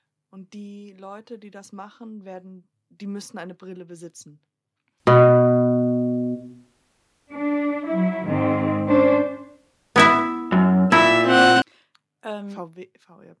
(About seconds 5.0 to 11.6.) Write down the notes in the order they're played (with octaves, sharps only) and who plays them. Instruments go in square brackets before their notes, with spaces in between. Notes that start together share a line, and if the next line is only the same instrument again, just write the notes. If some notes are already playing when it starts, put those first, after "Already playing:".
[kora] B2
[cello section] D4
F#3 E4
G#2 D#3 G#3 C4
C#4 D4 C5
[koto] B3 E4 E5
[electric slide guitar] F#2
[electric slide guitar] A#2 [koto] E4 [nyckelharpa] E5
[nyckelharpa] C4 F#5